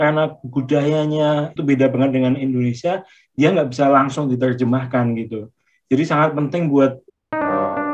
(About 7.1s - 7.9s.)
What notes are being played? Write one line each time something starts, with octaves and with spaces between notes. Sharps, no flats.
D#4
G2 D#3 F#3 D4
D4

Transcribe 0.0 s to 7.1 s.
karena budayanya itu beda banget dengan Indonesia, dia nggak bisa langsung diterjemahkan gitu. Jadi sangat penting buat